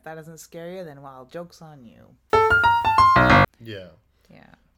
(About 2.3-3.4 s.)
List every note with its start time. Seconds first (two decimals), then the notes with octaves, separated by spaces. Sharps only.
2.33 A4
2.50 F6
2.64 A#5
2.85 A5
2.98 C6
3.16 B1
3.30 G1